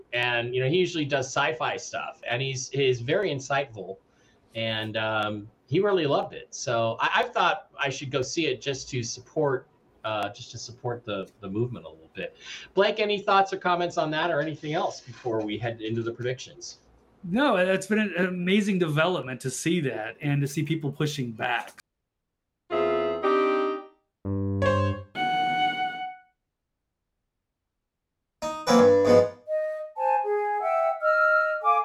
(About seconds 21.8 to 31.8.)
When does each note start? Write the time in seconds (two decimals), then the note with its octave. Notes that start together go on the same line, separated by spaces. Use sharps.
22.71 E2 C4 F4 G#4 E5
23.23 C4 D4 D#4 G4
24.25 G2
24.62 C5 C#5
25.16 F#5
28.42 D#4
28.67 F#3 A#3 C4 C#4 B4
28.79 G2
29.05 G#2 B2 F3
29.47 D#5
29.97 C5 G#5 A5
30.23 G#4
30.61 E5 F#5 G5 E6
31.01 D#5 E6 F6
31.62 A4 F5 G#5 D6